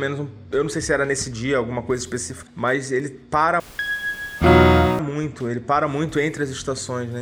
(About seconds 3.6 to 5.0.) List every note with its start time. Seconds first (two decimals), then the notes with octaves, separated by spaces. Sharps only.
3.79 G#6
4.42 E2 B2 F#3 D#4 F4 F5